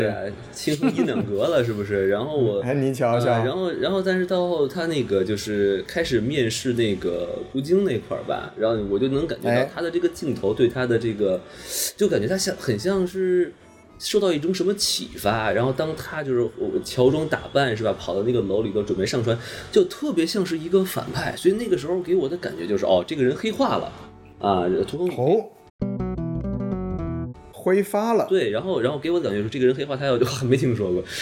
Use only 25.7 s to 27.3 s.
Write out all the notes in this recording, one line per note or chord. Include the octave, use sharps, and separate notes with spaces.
B2 G3
B1 F#3
B2 E3
B1
G3
B2
G3
F#1 F#3
E2
E3
B2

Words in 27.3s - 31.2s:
挥发了。对，然后然后给我的感觉是这个人黑化，他要就没听说过，